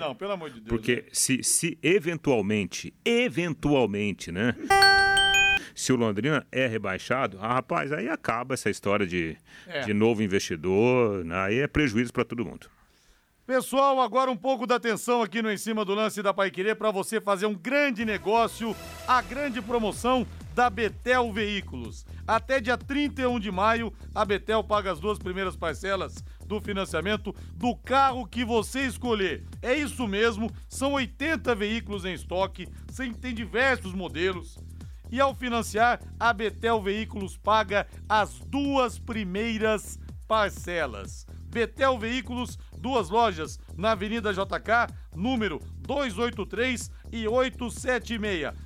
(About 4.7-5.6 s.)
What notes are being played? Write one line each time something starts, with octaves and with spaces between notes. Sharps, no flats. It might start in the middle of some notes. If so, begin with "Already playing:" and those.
Already playing: G4
G6
G6
G7
D#7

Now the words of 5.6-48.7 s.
se o Londrina é rebaixado, ah, rapaz, aí acaba essa história de, é. de novo investidor, né, aí é prejuízo para todo mundo. Pessoal, agora um pouco da atenção aqui no Em Cima do Lance da Paiquerê para você fazer um grande negócio, a grande promoção da Betel Veículos. Até dia 31 de maio, a Betel paga as duas primeiras parcelas do financiamento do carro que você escolher. É isso mesmo, são 80 veículos em estoque, você tem diversos modelos. E ao financiar, a Betel Veículos paga as duas primeiras parcelas. Betel Veículos, duas lojas na Avenida JK, número 283 e 876.